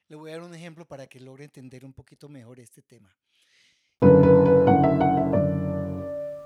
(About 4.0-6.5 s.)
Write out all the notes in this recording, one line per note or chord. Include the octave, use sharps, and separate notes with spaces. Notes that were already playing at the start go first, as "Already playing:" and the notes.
F#1 F#2 D3 B4
B4
B4
F#1 F#2 D3 F#5
E5
F#5
E5
F#1 F#2 D3 D5